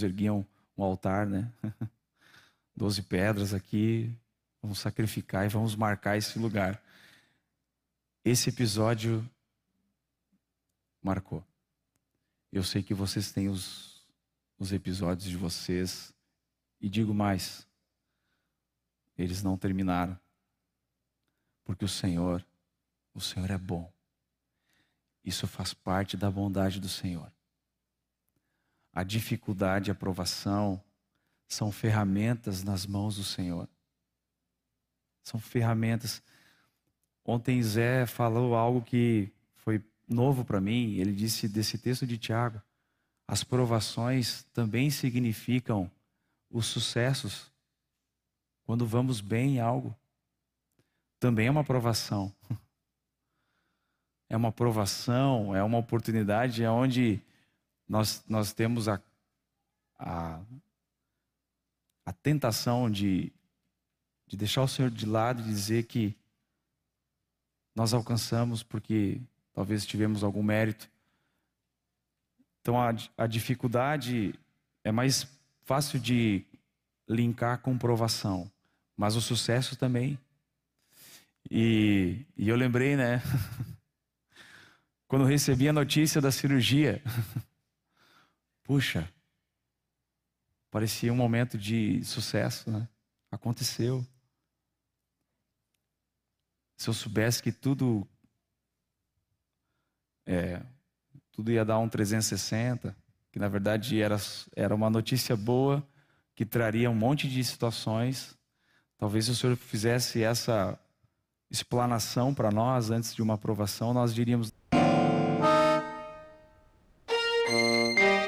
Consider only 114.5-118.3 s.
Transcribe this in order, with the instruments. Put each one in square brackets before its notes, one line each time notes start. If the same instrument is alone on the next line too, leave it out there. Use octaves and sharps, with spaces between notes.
[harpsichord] A2 D3 F3 [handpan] D#3 B3 D4
[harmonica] D#4 A4 D#5
[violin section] A#4
[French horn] A#2 [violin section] C7
[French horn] G3 [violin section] G4 D#5 [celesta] C7